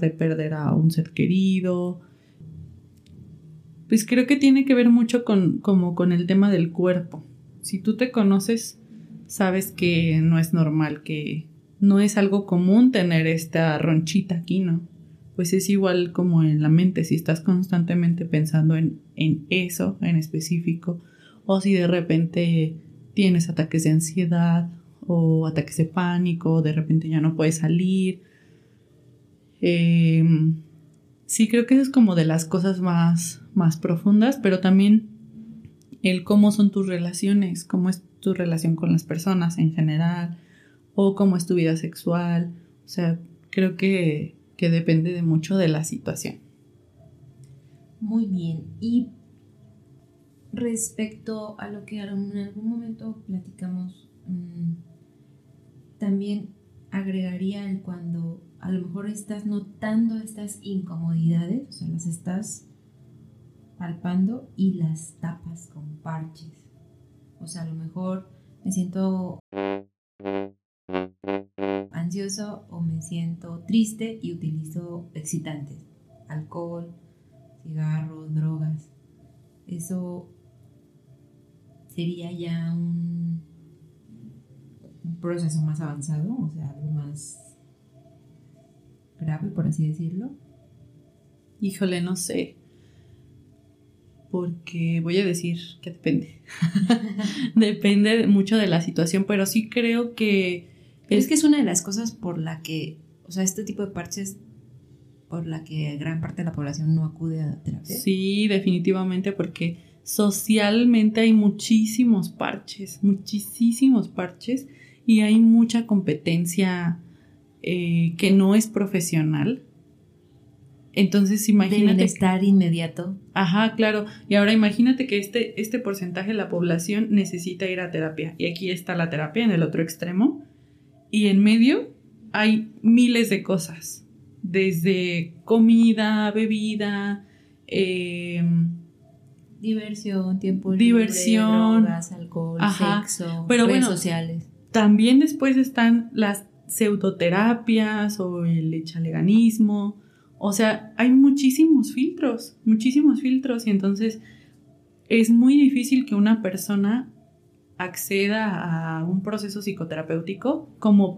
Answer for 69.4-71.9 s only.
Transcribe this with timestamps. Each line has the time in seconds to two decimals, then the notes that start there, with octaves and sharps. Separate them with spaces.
69.54 G2
70.22 G2
70.90 F#2
71.25 G2
71.58 G2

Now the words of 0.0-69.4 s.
de perder a un ser querido. Pues creo que tiene que ver mucho con, como con el tema del cuerpo. Si tú te conoces, sabes que no es normal, que no es algo común tener esta ronchita aquí, ¿no? Pues es igual como en la mente, si estás constantemente pensando en, en eso en específico, o si de repente tienes ataques de ansiedad o ataques de pánico, de repente ya no puedes salir. Em, sí, creo que eso es como de las cosas más, más profundas, pero también el cómo son tus relaciones, cómo es tu relación con las personas en general, o cómo es tu vida sexual. O sea, creo que, que depende de mucho de la situación. Muy bien. Y respecto a lo que en algún momento platicamos, mm, también agregaría el cuando a lo mejor estás notando estas incomodidades, o sea, las estás palpando y las tapas con parches. O sea, a lo mejor me siento